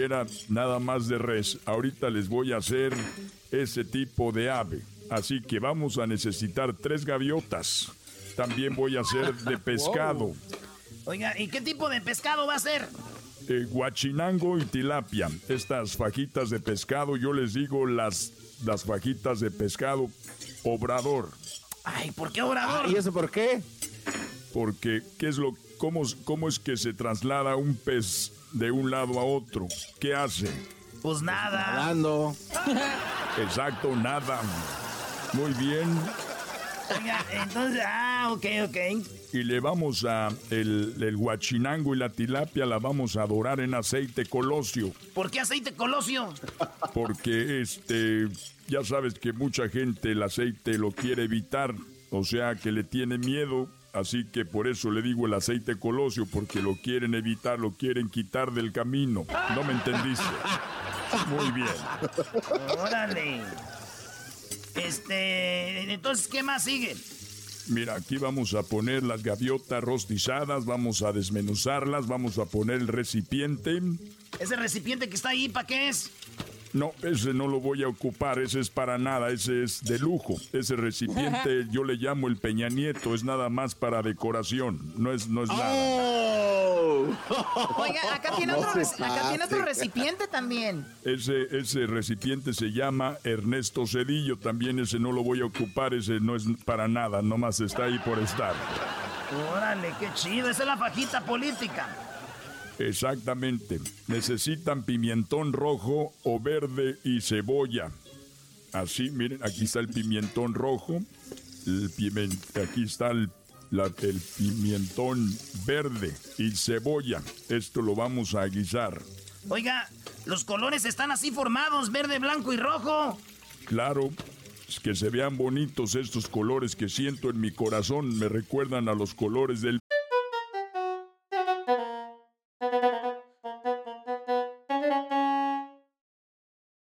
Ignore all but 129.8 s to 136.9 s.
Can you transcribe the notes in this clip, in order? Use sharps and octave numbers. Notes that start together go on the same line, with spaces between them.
D5
B4
A#4
G4
F#4
G4
F#4
F#4
B3
A#3
B3
B3
B3
A#3
B3
A#3
B3
A#3
B3
B3
C#4
D4
C#4
C#4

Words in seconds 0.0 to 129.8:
era nada más de res. Ahorita les voy a hacer ese tipo de ave. Así que vamos a necesitar tres gaviotas. También voy a hacer de pescado. Oiga, ¿y qué tipo de pescado va a ser? Eh, guachinango y tilapia. Estas fajitas de pescado, yo les digo las, las fajitas de pescado obrador. Ay, ¿por qué obrador? ¿Y eso por qué? Porque, ¿qué es lo, cómo, ¿cómo es que se traslada un pez de un lado a otro? ¿Qué hace? Pues nada. Nadando. Exacto, nada. Muy bien. Oiga, entonces, ah, ok, ok. Y le vamos a, el, el guachinango y la tilapia la vamos a dorar en aceite colosio. ¿Por qué aceite colosio? Porque, este, ya sabes que mucha gente el aceite lo quiere evitar. O sea, que le tiene miedo. Así que por eso le digo el aceite colosio, porque lo quieren evitar, lo quieren quitar del camino. ¿No me entendiste? Muy bien. Órale. Este, entonces, ¿qué más sigue? Mira, aquí vamos a poner las gaviotas rostizadas, vamos a desmenuzarlas, vamos a poner el recipiente. Ese recipiente que está ahí, ¿para qué es? No, ese no lo voy a ocupar, ese es para nada, ese es de lujo. Ese recipiente yo le llamo el Peña Nieto, es nada más para decoración, no es, no es nada. Oiga, acá tiene, No otro, acá tiene otro recipiente también. Ese, ese recipiente se llama Ernesto Cedillo, también ese no lo voy a ocupar, ese no es para nada, nomás está ahí por estar. Órale, qué chido. Esa es la fajita política. Exactamente. Necesitan pimentón rojo o verde y cebolla. Así, miren, aquí está el pimentón rojo. El pimen- aquí está el, la- el pimentón verde y cebolla. Esto lo vamos a guisar. Oiga, los colores están así formados, verde, blanco y rojo. Claro, que se vean bonitos estos colores que siento en mi corazón. Me recuerdan a los colores del